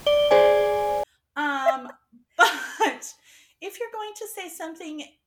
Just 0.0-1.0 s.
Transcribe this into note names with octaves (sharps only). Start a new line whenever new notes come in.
D5 G7
G#4 C5 D5 G#5